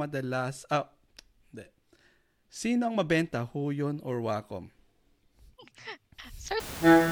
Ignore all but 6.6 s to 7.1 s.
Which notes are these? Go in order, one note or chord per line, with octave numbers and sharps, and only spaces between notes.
E3